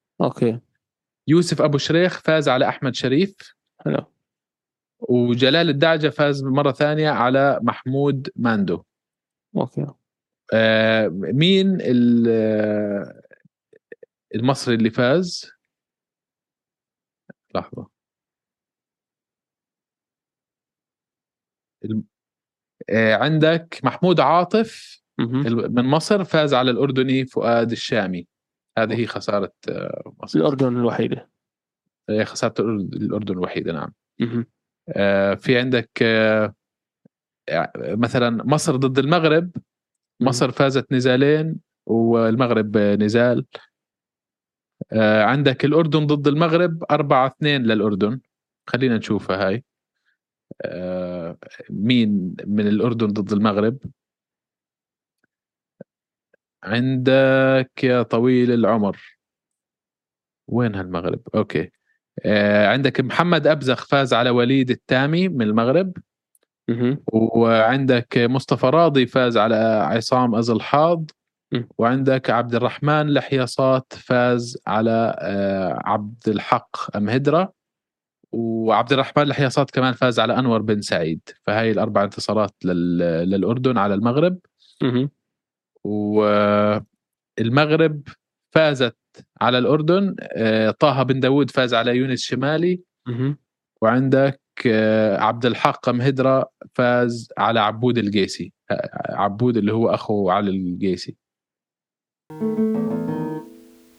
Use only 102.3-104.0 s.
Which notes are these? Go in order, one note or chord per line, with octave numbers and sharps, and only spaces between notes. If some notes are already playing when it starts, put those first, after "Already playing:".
Already playing: D#3
A3
A3
E2
E2
D#3